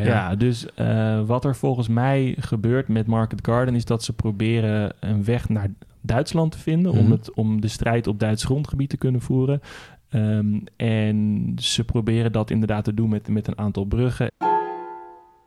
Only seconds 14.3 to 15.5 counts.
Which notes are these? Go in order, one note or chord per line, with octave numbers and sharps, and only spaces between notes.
F4 G#4 B4 G5 A5